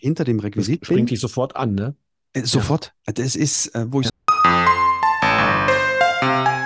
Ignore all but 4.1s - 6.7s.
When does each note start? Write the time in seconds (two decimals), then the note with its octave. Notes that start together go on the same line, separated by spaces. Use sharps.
4.28 D#6
4.44 F2
4.67 C6
5.03 A5
5.22 A1
5.38 G1
5.68 C5
6.01 F5
6.22 C3
6.46 G#5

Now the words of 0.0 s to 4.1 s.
hinter dem Das Requisit springt bin. dich sofort an, ne? Äh, Sofort. Das ist, äh, wo ich Ja.